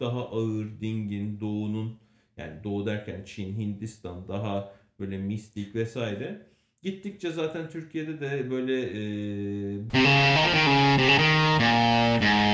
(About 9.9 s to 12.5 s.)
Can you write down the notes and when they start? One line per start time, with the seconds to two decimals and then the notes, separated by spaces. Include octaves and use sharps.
9.94 C3
10.05 C#3
10.36 D#3
10.44 F3
10.53 D#3
10.67 C#3
10.98 C3
11.08 C#3
11.18 D#3
11.59 A#2
12.21 G#2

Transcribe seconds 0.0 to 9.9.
daha ağır, dingin, doğunun yani doğu derken Çin, Hindistan daha böyle mistik vesaire. Gittikçe zaten Türkiye'de de böyle e,